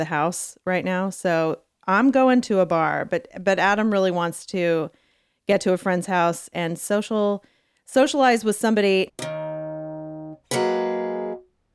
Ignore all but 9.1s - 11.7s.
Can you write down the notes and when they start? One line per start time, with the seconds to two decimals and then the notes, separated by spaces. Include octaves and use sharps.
9.19 D#2 D#3
10.51 F#3 G#3 A#3 G#4 B4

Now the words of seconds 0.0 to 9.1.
the house right now, so I'm going to a bar, but but Adam really wants to get to a friend's house and social socialize with somebody